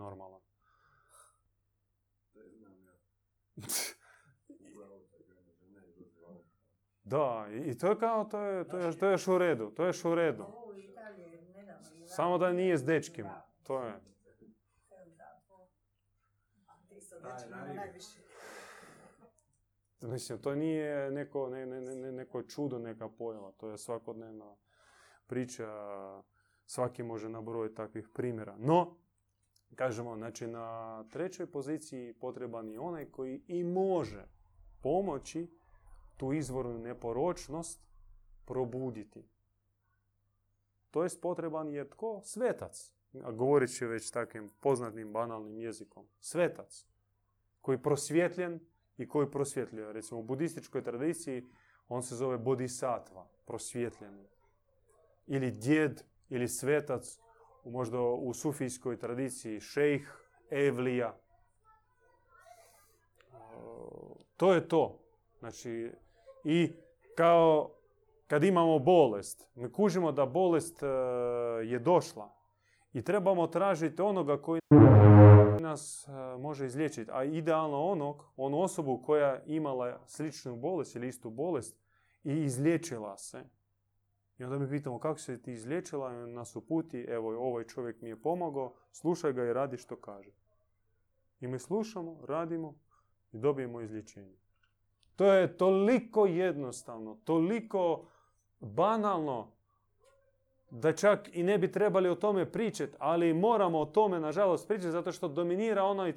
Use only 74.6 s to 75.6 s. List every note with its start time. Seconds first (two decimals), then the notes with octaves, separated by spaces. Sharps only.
74.71 D3
74.78 A2
74.85 C3
74.92 G#2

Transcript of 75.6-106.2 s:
nas e, može izliječiti, a idealno onog, onu osobu koja imala sličnu bolest ili istu bolest i izliječila se. I onda mi pitamo kako se ti izliječila i nas uputi, evo ovaj čovjek mi je pomogao, slušaj ga i radi što kaže. I mi slušamo, radimo i dobijemo izlječenje. To je toliko jednostavno, toliko banalno, da čak i ne bi trebali o tome pričati, ali moramo o tome, nažalost, pričati zato što dominira onaj